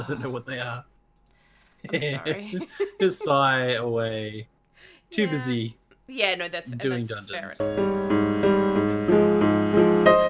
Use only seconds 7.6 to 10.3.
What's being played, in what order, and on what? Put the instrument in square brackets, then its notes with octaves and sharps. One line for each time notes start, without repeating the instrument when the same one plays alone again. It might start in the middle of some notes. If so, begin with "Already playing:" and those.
Already playing: [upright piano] G#2 C#5
G3
G#2
G3
G#2
F3 G#3
G#2
F3 G#3
C5 D#5